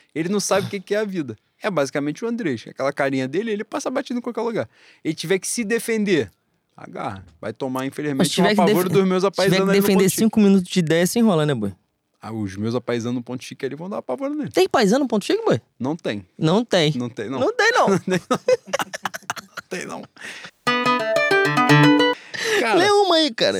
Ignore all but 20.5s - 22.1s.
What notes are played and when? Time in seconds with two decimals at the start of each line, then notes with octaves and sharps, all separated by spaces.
20.67 B3
20.86 B3
20.99 A3
21.16 D5
21.31 G4
21.45 D3
21.57 B3
21.69 D3
21.83 B4
21.99 B4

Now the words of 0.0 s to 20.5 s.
Ele não sabe o que que é a vida. É basicamente o Andrés. Aquela carinha dele, ele passa batido em qualquer lugar. Ele tiver que se defender. Agarra. Vai tomar, infelizmente, um apavoro def- dos meus se tiver apaisanos que defender ponto chique. 5 minutos de ideia, se enrola, né, boy? Ah, os meus apaisanos no ponto chique ali vão dar apavoro nele. Tem paisano no ponto chique, boy? Não tem. Não tem. Não tem, não. Não tem, não. Não tem, não.